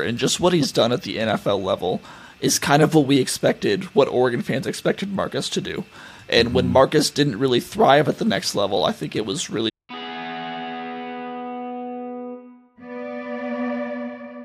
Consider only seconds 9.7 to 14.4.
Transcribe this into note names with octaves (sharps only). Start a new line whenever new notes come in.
B3 G#4
B3 D5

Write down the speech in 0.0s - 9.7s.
and just what he's done at the NFL level is kind of what we expected, what Oregon fans expected Marcus to do. And when Marcus didn't really thrive at the next level, I think it was really